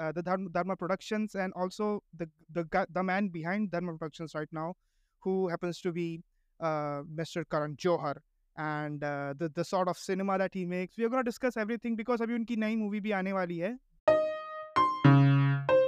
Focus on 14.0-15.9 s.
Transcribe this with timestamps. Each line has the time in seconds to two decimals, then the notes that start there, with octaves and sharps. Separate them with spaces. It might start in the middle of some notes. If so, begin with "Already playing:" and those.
14.08 D#5
14.76 C6
15.04 C#3
15.69 C5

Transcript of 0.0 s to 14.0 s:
the Dharma productions and also the man behind Dharma productions right now who happens to be uh, Mr. Karan Johar and uh, the the sort of cinema that he makes. We are going to discuss everything because अभी उनकी नई movie भी आने वाली है